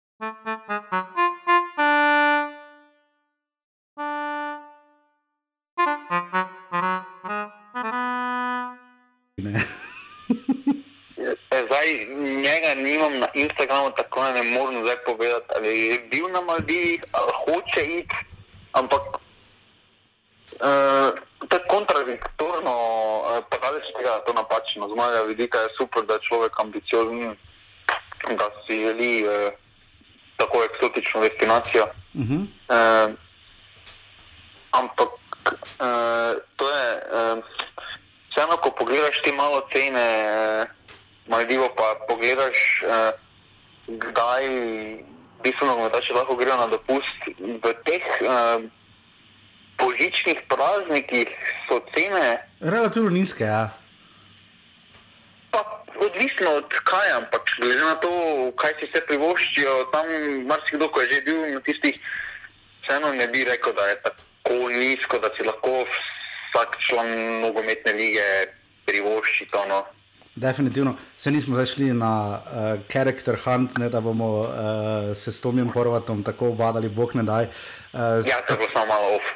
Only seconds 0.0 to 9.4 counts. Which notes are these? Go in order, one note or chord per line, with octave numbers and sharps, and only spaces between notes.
A3
A3
G#3
F#3
F4
F4
D4
D4
F4
D4
F3
F#3
F3
F#3
F#3
G#3
B3
A3
B3